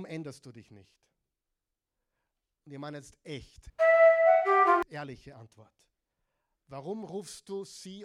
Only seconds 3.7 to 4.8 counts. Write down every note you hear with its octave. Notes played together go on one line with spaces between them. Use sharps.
E5
F#5
G4
F4